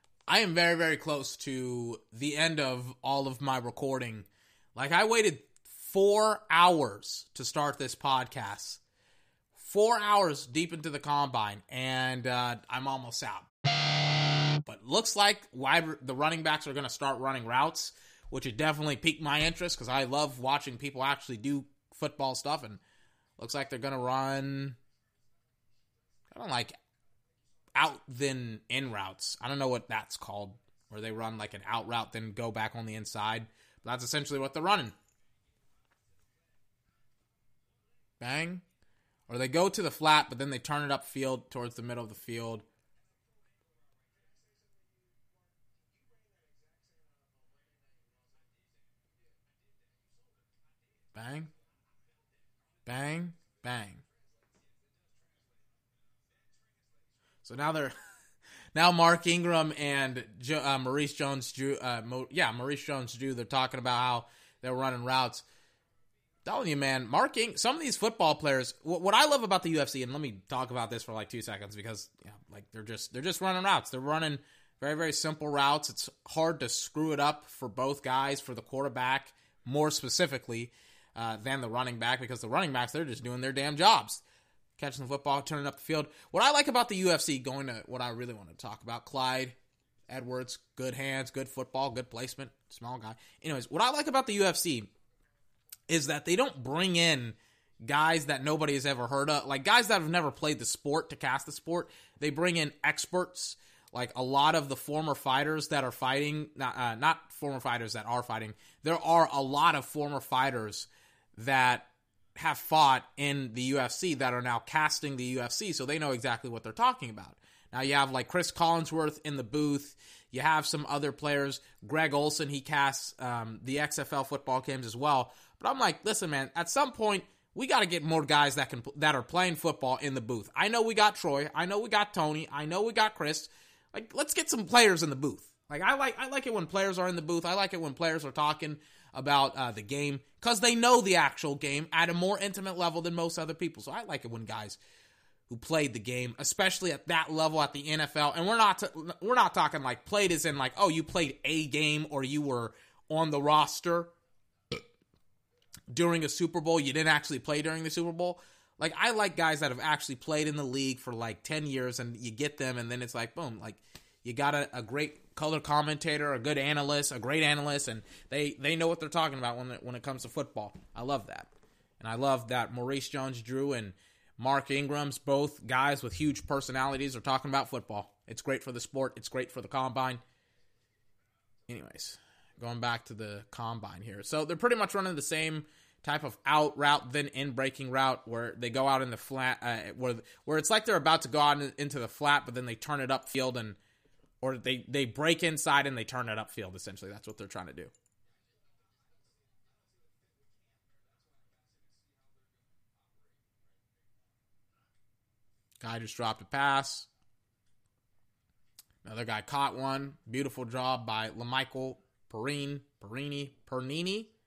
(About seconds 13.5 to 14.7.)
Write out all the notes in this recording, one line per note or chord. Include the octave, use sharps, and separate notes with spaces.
D2 F5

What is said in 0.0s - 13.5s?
I am very, very close to the end of all of my recording. Like, I waited four hours to start this podcast. Four hours deep into the combine, and uh, I'm almost out.